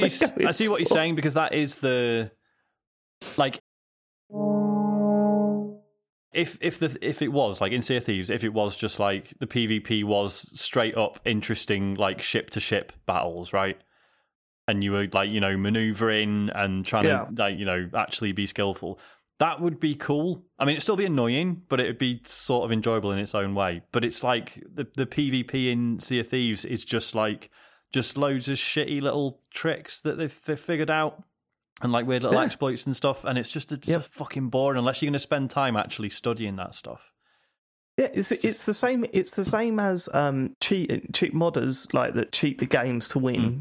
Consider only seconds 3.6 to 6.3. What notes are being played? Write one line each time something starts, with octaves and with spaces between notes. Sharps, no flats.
D3 G#3